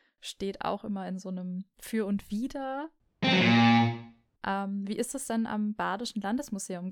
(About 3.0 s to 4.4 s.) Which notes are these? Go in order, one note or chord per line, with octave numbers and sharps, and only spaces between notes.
C4
F#3
A#2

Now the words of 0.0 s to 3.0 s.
steht auch immer in so einem Für und Wider.